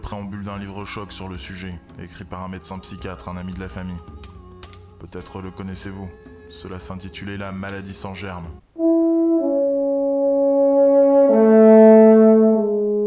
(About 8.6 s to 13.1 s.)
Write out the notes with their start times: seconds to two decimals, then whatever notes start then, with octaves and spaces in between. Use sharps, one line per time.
8.78 E4
9.40 C#4
11.29 A3
12.55 G#3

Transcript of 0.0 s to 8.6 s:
préambule d'un livre-choc sur le sujet, écrit par un médecin psychiatre, un ami de la famille. Peut-être le connaissez-vous. Cela s'intitulait La maladie sans germe.